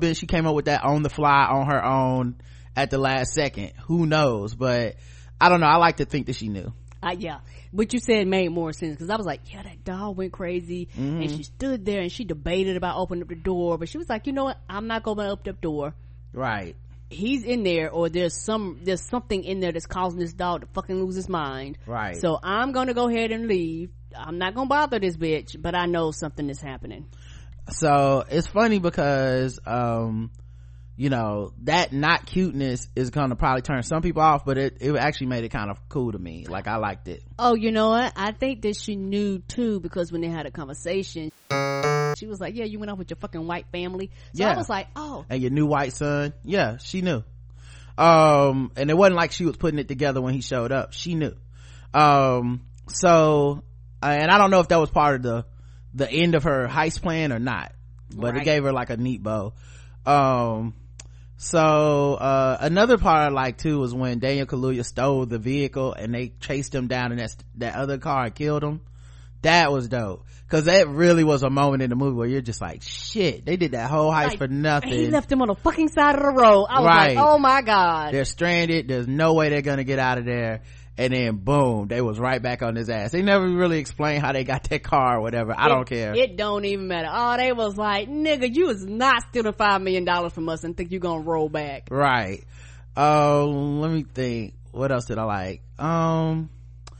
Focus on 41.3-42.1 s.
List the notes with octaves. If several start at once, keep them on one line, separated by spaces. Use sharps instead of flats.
C#3
D3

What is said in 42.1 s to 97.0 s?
she was like, "Yeah, you went off with your fucking white family." So I was like, "Oh, and your new white son? Yeah she knew. Um and it wasn't like she was putting it together when he showed up. She knew. Um so uh, and i don't know if that was part of the the end of her heist plan or not but it gave her like a neat bow. Um so uh another part i like too was when daniel kaluuya stole the vehicle and they chased him down in that that other car and killed him that was dope because that really was a moment in the movie where you're just like shit they did that whole heist like, for nothing He left him on the fucking side of the road. I was Right. like, "Oh my god!" they're stranded there's no way they're gonna get out of there and then boom they was right back on his ass. They never really explained how they got that car or whatever. I It- don't care. It don't even matter. Oh, they was like, "Nigga, you was not stealing five million dollars from us and think you gonna roll back." right. Um let me think. What else did i like? Um